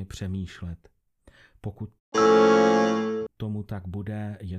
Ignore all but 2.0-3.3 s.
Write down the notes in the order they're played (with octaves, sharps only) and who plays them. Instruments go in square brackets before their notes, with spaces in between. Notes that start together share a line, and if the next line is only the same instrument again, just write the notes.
[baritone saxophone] A2 [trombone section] F3 A#3 C#4 [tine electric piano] A4 E6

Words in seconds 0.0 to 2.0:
přemýšlet. Pokud